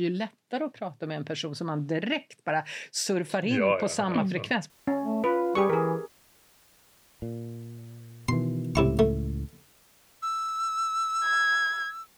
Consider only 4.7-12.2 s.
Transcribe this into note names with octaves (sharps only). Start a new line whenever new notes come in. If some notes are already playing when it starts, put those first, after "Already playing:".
C#4
A3
F4 B4
G3 G4 G#4 C#6
E3 G#4 A#4
A#2
B2 D#3 E3 C6
C#2 A2 C3 E4 C#6
A3
E6
G#6